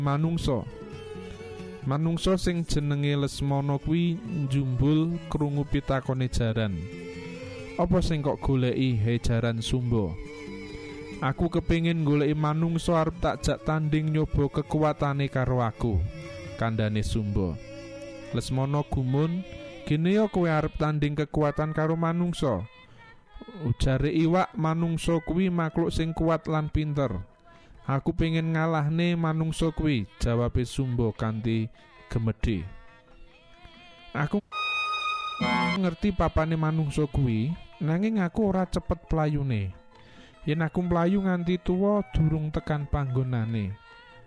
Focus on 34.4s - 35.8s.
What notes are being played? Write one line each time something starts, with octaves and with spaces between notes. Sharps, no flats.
D#6
D#2 B2 F3 A3 C6 C#6